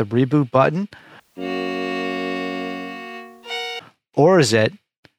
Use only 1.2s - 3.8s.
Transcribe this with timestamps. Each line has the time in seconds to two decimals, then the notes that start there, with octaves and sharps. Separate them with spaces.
1.38 F#2 A#3 F#4
3.44 A#4 F#5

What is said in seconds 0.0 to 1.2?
reboot button,